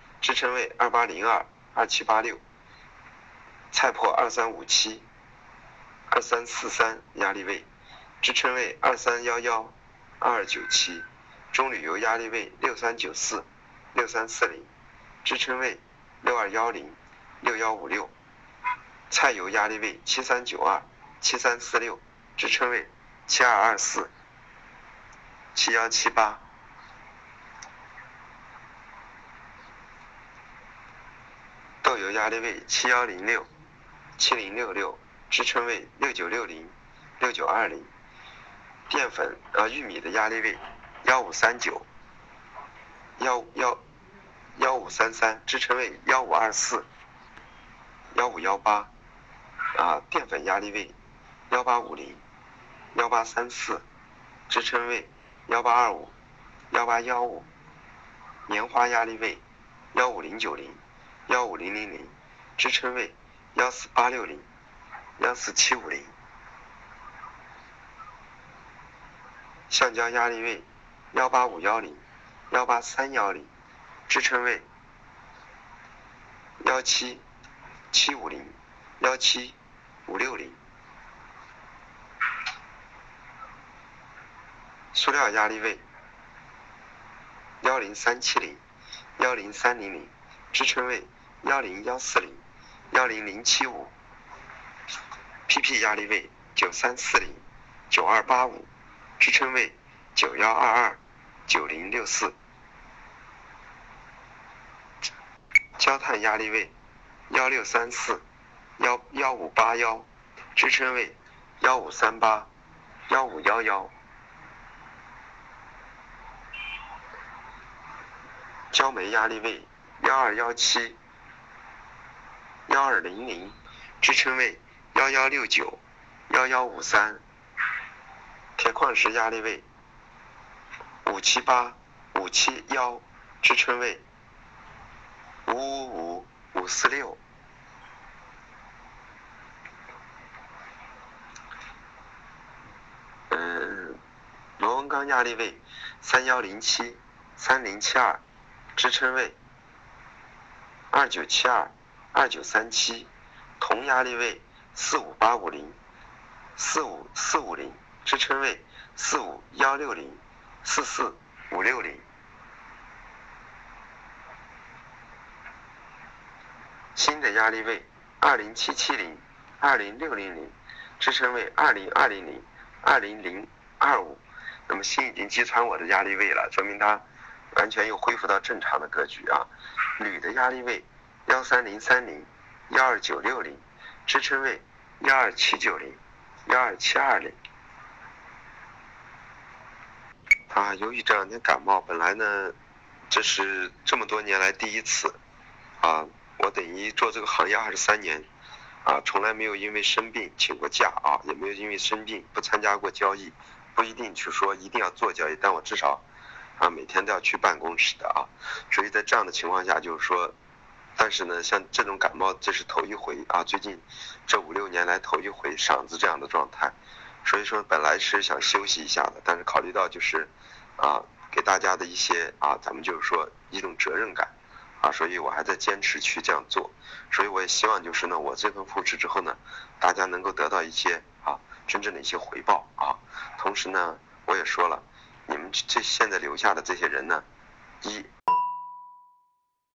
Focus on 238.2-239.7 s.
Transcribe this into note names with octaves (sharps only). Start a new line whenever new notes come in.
B5